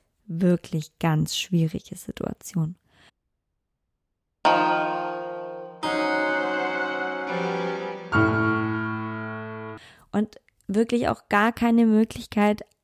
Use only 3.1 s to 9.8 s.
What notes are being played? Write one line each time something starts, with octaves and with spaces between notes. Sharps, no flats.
D#3 F3
F#3 C#4 D#4 C5 F#5
F3 G3 B3
A2 C#6 F6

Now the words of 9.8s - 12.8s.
Und wirklich auch gar keine Möglichkeit,